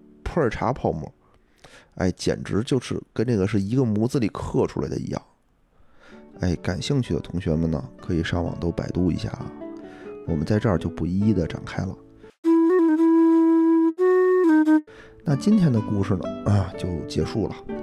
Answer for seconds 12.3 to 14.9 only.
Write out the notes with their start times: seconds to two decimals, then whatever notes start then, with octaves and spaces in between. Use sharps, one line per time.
12.45 E4
12.70 F#4
12.79 E4
12.89 D#4
12.97 E4
13.98 F#4
14.44 E4
14.49 D#4
14.66 D#4